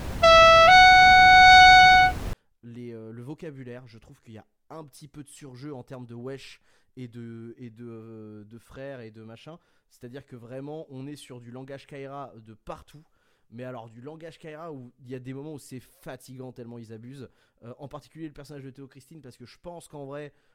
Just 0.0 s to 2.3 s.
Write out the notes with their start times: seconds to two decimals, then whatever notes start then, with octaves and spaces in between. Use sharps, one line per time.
0.23 E5
0.68 F#5